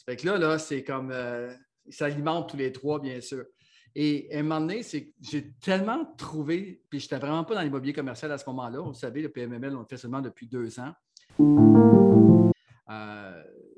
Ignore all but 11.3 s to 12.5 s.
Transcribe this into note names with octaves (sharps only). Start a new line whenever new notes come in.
D3
A2
A#3
G3
A2
F3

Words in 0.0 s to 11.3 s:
Fait que là, là, c'est comme. Euh, ça alimente tous les trois, bien sûr. Et à un moment donné, j'ai tellement trouvé, puis je n'étais vraiment pas dans l'immobilier commercial à ce moment-là. Vous savez, le PMML, on le fait seulement depuis deux ans.